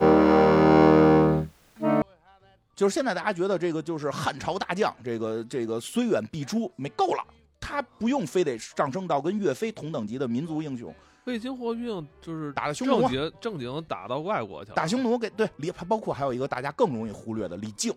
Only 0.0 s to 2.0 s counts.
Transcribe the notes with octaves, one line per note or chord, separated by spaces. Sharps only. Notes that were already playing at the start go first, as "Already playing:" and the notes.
Already playing: D#2 D#3 G3
D3 A3 D#4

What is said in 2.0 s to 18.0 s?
就是现在大家觉得这个就是汉朝大将，这个这个虽远必诛，没够了，他不用非得上升到跟岳飞同等级的民族英雄。卫青、霍去病就是打的匈奴，正经正经打到外国去了，打匈奴给对李，包括还有一个大家更容易忽略的李靖